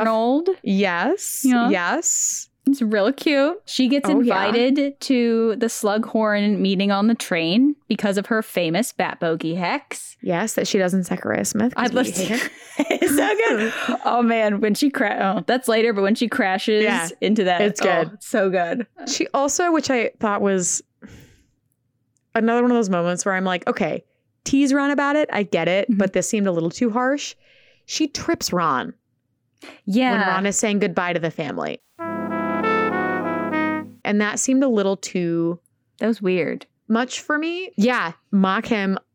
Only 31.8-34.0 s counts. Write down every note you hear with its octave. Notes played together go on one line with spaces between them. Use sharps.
G#2 F3 G#3 B3 E4
E4
A4
F#4
E4
D#4